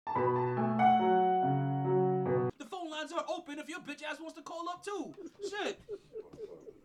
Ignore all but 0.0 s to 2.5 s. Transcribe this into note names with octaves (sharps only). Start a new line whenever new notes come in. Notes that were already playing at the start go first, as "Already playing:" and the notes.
A5
B2 B5
A5
A3 G#5
F#5
F#3
C#3
F#3
B2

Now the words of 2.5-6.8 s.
The phone lines are open if your bitch ass wants to call up too. Shit.